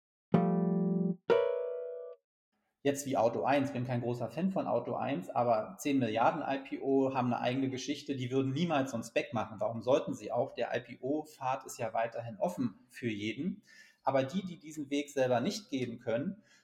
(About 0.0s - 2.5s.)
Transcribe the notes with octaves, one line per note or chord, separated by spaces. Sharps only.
F3 G3 A3
A#4 B4 C#5 D5 E5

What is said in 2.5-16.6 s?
jetzt wie Auto 1, bin kein großer Fan von Auto 1, aber 10 Milliarden IPO haben eine eigene Geschichte, die würden niemals so ein Spec machen. Warum sollten sie auch? Der IPO-Pfad ist ja weiterhin offen für jeden. Aber die, die diesen Weg selber nicht gehen können,